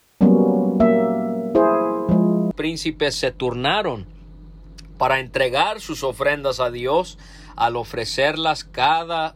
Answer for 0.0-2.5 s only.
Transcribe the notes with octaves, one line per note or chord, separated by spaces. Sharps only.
F#3 G3 A#3 B3 C#4
A#3 E5
E4 G#4 C5
F3 G#3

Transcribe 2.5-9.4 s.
príncipes se turnaron para entregar sus ofrendas a Dios al ofrecerlas cada